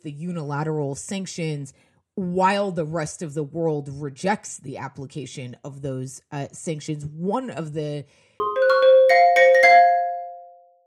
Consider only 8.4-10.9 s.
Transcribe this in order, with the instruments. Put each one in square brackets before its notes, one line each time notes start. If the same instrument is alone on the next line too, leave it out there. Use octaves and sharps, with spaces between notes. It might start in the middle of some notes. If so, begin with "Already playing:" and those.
Already playing: [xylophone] G#4 C6 D#6
C5
F#6
C#6 F6
C5
F5 A#6 C#7
C5 A#6 C#7
A#6
F5 G#6 C7